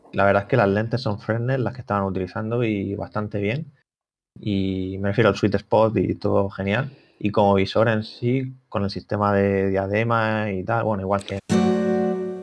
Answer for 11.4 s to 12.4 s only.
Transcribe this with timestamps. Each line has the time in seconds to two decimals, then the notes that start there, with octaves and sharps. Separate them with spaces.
11.49 F#3 A3 F#4 C5 D5